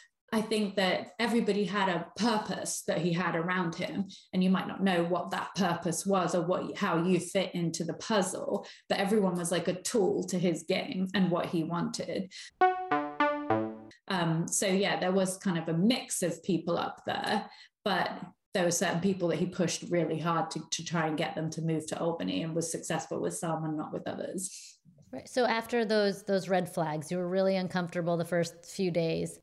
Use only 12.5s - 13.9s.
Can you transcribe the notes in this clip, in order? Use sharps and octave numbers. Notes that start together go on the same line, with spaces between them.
F#4
D3
D4
A2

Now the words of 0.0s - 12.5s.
I think that everybody had a purpose that he had around him, and you might not know what that purpose was or what how you fit into the puzzle. But everyone was like a tool to his game and what he wanted.